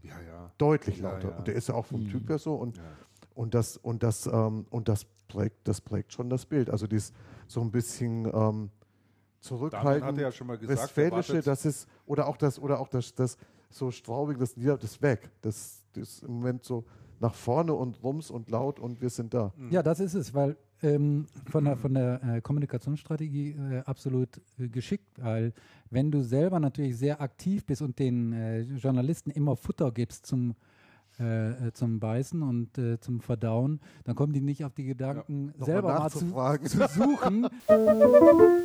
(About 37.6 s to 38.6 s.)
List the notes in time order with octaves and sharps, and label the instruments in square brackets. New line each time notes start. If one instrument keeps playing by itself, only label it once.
[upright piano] A3 [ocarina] D#5
[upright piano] A3 [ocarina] D#5
[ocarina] D5
[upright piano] B3
[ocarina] D5
[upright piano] E4
[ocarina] D5
[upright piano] E4
[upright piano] F4 [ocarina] A4